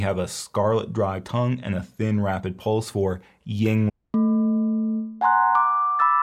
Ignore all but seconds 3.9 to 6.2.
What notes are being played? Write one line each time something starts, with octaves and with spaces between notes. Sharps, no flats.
A3
F#5 G#5 A#5 C6 F#6
D6
B5 D6 E6 A6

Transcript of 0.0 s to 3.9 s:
have a scarlet dry tongue and a thin rapid pulse for yin